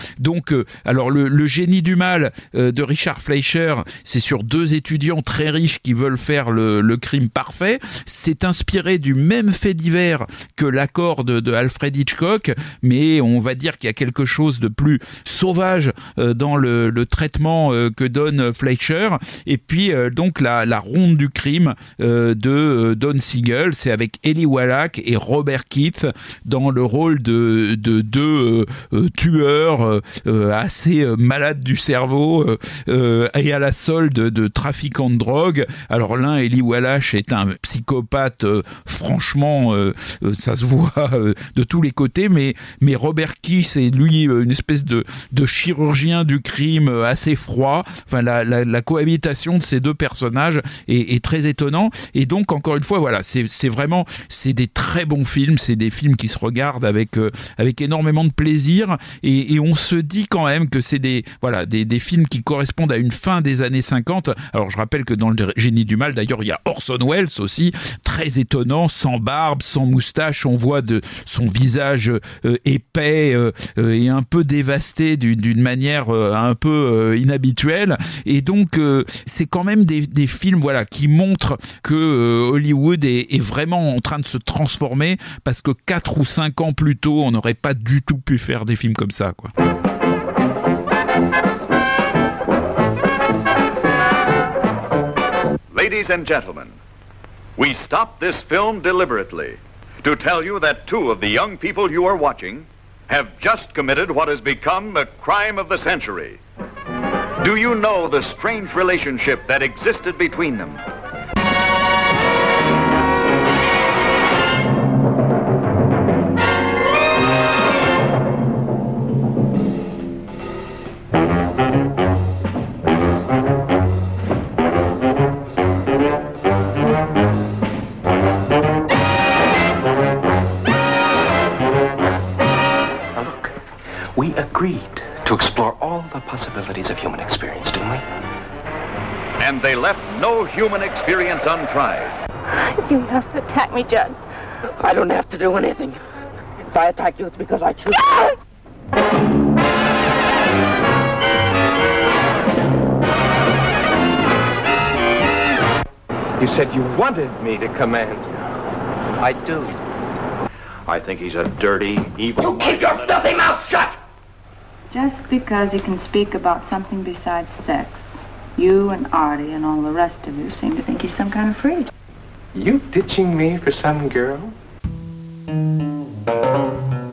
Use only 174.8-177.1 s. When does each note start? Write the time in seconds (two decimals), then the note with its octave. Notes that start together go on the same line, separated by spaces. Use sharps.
174.84 E3
175.48 D#3
175.79 D3
176.11 G#2
176.27 A#2
176.43 C3
176.54 C#3
176.64 C3
176.75 C3
176.91 B2